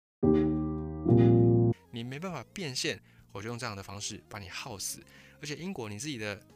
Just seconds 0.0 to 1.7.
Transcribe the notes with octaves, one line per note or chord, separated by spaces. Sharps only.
D#2 D#3 G4
C2 A#2 F3